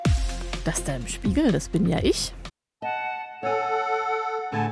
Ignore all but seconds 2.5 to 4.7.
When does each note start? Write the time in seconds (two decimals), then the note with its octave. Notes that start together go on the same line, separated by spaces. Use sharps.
2.82 D#5 F#5 A5
3.43 A4 C#5 F#5 G#5
4.52 A2 D3 G#4 G#5 A5